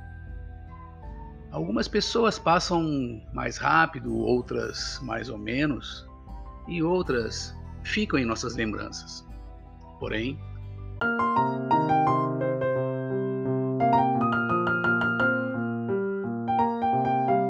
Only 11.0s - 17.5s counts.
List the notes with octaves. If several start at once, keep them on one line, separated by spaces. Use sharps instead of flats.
A#3 F6
C6
C3 A#5
D#3 A#5
G5
C3 C6
C4 C5
C5
C3
G3
C3
A#3 F5
A#5
G5
A#2
D#6
F6
F3 D#6
F6
A#2 F6
F6
C4 F6
A#2
G3
A#2
G5
A#3 A#5
G5
C3
G5
G3 F5